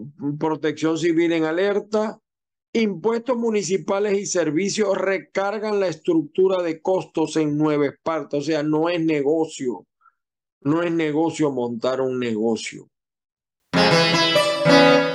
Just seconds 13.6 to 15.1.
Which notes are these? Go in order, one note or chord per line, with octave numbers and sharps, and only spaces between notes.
F2 G#3
E3
E4
D5
E3 B3 C#4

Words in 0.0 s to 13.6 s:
protección civil en alerta, impuestos municipales y servicios recargan la estructura de costos en Nueva Esparta, o sea, no es negocio, no es negocio montar un negocio.